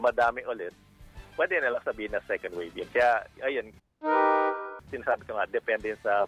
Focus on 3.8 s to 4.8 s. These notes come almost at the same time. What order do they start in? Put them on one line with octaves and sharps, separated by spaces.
D#4 A#4 B4 G4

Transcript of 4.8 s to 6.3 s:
sinasabi ko nga, depende sa